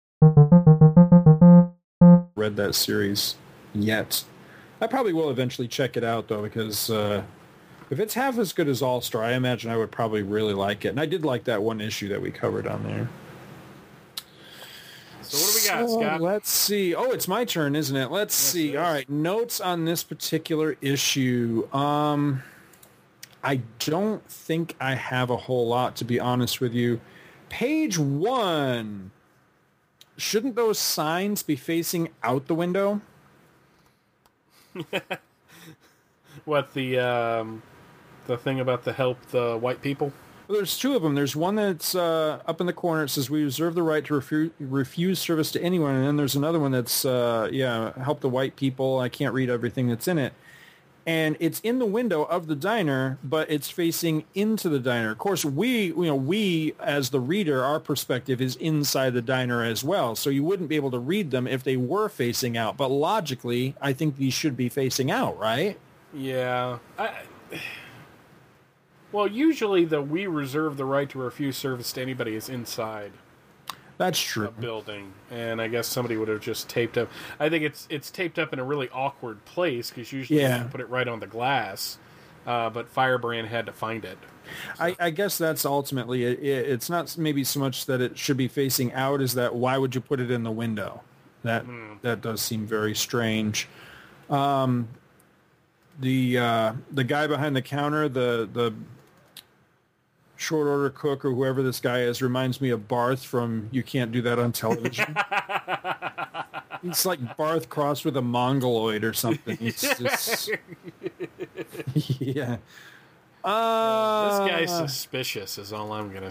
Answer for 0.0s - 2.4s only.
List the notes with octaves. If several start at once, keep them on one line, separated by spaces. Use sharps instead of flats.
D#3
D3
F3
D#3
D#3
F3
F3
D#3
F3
F3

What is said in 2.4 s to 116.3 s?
read that series yet. I probably will eventually check it out though, because uh, if it's half as good as All Star, I imagine I would probably really like it. And I did like that one issue that we covered on there. So what do we got, So, Scott? Let's see. Oh, it's my turn, isn't it? Let's see. it All right, notes on this particular issue. Um, I don't think I have a whole lot to be honest with you. Page one. Shouldn't those signs be facing out the window? What the um, the thing about the help the white people? Well, there's two of them. There's one that's uh, up in the corner. It says we reserve the right to refu- refuse service to anyone, and then there's another one that's uh, yeah, help the white people. I can't read everything that's in it, and it's in the window of the diner, but it's facing into the diner. Of course, we you know we as the reader, our perspective is inside the diner as well, so you wouldn't be able to read them if they were facing out. But logically, I think these should be facing out, right? Yeah. I, well, usually the we reserve the right to refuse service to anybody is inside. That's true. a building, and I guess somebody would have just taped up. I think it's it's taped up in a really awkward place because usually Yeah. you put it right on the glass. Uh, but Firebrand had to find it. I, I guess that's ultimately it, it. It's not maybe so much that it should be facing out as that why would you put it in the window? That that does seem very strange. Um, the uh, the guy behind the counter, the the short order cook or whoever this guy is, reminds me of Barth from You Can't Do That on Television. It's like Barth crossed with a mongoloid or something. It's just, yeah. Uh, This guy's suspicious, is all I'm gonna